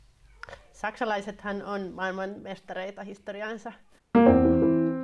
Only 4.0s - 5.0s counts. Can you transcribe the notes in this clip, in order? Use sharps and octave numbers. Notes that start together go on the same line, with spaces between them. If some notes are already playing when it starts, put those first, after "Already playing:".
A#3
E2 C4
E3
E3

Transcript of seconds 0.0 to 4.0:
Saksalaisethan on maailman mestareita historiansa